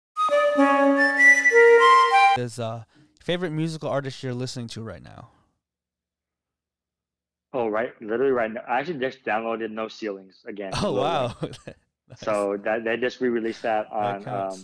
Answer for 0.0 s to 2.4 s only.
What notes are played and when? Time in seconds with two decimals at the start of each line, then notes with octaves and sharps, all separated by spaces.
0.17 D#6
0.30 D5
0.57 C#4
0.98 A6
1.18 B6
1.52 A#4
1.79 C6
2.12 G5